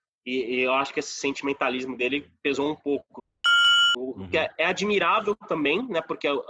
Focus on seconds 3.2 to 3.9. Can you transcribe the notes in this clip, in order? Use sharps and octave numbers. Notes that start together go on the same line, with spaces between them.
F6 F#7
F6 F#7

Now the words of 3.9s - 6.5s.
Uhum. O que é, é, admirável também, né, porque é,